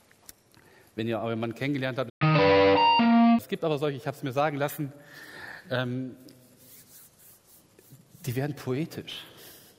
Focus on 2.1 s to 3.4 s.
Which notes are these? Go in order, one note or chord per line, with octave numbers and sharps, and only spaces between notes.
D#3
D4 B4
A#5
A#3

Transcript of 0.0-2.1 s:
wenn ihr euren Mann kennengelernt habt.